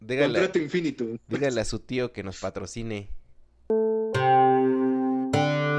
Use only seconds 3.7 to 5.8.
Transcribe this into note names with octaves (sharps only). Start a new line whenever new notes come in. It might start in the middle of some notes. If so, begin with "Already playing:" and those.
Already playing: A3
C3
D3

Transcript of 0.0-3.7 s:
dígale- Contrato infinitum. dígale a su tío que nos patrocine.